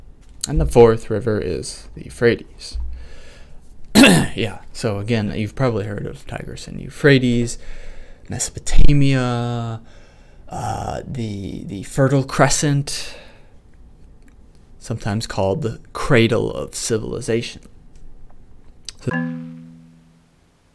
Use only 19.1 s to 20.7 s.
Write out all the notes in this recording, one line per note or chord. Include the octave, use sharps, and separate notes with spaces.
E3 B3